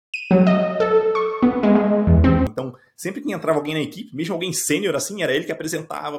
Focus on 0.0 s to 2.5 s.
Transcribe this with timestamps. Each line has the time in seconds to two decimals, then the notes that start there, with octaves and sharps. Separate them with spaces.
0.14 D#7
0.31 F#3
0.47 D#5
0.80 A4
1.15 C#6
1.42 B3
1.63 G#3
1.75 G#3
2.07 E2
2.24 C4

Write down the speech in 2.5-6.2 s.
Então, sempre que entrava alguém na equipe, mesmo alguém sênior, assim, era ele que apresentava,